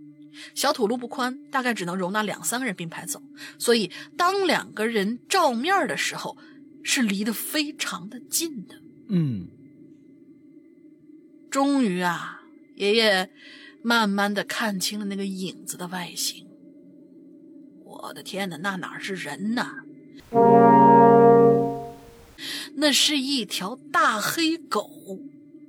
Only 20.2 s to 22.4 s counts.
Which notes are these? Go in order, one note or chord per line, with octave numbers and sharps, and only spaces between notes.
C#3 G3 A#3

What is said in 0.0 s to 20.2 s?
小土路不宽，大概只能容纳两三个人并排走，所以当两个人照面的时候，是离得非常的近的。嗯。终于啊，爷爷慢慢的看清了那个影子的外形。我的天哪，那哪是人呐？